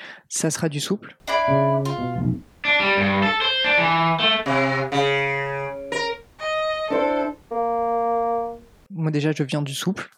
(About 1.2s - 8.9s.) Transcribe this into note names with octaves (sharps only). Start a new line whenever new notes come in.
D4 E4 D5
C#3
F4
B2
F1 B1
D4
G3
G2
A4
C5
D4
E3
A3
C3
C#3
A#4
D#5
D4 E4 A4 C5
A#3